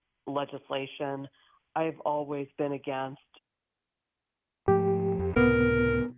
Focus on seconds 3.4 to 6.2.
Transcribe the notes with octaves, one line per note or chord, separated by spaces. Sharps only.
G#2 F3 A3 G4
F2
C#2 A2 C3 B3 A#4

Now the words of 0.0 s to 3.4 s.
legislation. I've always been against